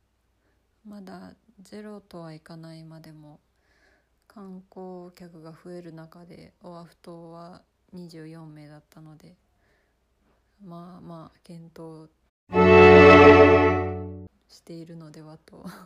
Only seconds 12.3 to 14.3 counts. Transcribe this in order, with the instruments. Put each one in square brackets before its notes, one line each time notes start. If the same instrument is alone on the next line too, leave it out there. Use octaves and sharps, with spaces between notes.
[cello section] F#2 D4 F#4 A4 D5 E5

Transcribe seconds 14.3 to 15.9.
しているのではと